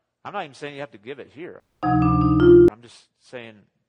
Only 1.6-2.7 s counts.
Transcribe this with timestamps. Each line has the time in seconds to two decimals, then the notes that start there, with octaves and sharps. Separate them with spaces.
1.83 D2 C3 F3 D#4
2.02 D4
2.21 D#4
2.40 F4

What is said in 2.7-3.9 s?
I'm just saying